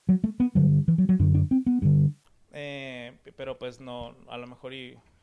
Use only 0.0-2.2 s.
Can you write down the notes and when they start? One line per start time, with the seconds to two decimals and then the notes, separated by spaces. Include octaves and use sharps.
0.09 F#3
0.24 A3
0.40 B3
0.55 G2 D3 F#3
0.88 E3
0.98 F#3
1.09 F#3
1.19 F#2 D3 D4
1.34 D4
1.51 C4
1.66 B3
1.82 G2 D3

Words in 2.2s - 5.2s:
eh, pero pues no, a lo mejor y...